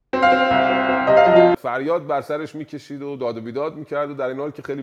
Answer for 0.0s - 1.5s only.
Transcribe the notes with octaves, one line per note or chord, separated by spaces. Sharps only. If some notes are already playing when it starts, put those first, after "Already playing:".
C4
F5
C4
C2
C4
C4
C3 D#5
F5
F3 D#5
F4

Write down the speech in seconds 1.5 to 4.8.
فریاد بر سرش می‌کشید و داد و بیداد می‌کرد و در این حال که خیلی